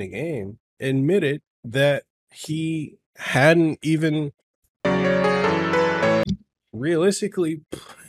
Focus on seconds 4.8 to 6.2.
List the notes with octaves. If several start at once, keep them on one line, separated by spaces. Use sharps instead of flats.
E2 C#3 F#3 D5
C#5
G#4
F#2 E3 A4
B4
A2 E3 C#5